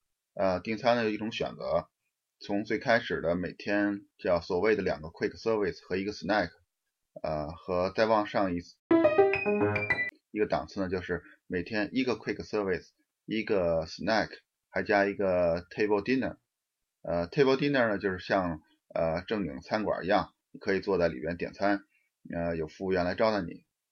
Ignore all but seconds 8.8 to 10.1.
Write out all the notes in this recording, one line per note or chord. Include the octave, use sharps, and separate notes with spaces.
E4
D#5
G4
D#7
G#3
G#2
D7
B6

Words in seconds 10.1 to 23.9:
一个档次呢，就是每天一个 quick service，一个 snack，还加一个 table dinner。呃，table dinner 呢就是像 呃正经餐馆一样，可以坐在里边点餐，呃，有服务员来招待你。